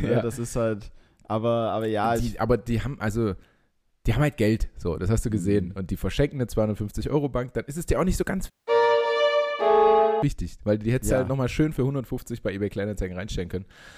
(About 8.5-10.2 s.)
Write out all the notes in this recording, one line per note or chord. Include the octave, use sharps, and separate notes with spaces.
A#4 D5
D5
A3 G#4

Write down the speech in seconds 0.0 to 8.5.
Ne? Ja. Das ist halt. Aber, aber ja, die, aber die haben, also, die haben halt Geld, so, das hast du gesehen. Mhm. Und die verschenken eine 250 Euro Bank, dann ist es dir auch nicht so ganz